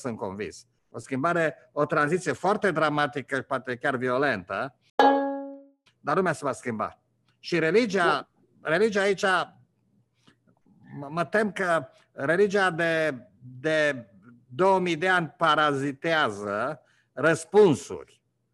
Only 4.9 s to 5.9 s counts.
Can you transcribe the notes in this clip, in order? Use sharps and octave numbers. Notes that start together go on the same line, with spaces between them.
C#4